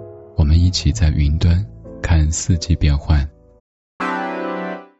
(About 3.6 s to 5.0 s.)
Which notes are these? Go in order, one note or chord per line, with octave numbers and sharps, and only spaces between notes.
F#3 C4 D4 E4 G4 B4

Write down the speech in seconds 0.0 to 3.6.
我们一起在云端看四季变换，